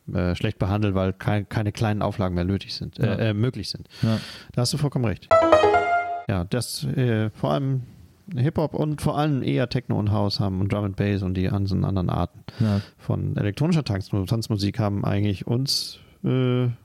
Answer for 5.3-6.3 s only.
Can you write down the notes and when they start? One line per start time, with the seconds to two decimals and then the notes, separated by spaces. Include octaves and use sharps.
5.31 E5
5.42 E4
5.52 D#5
5.63 G#4
5.74 F5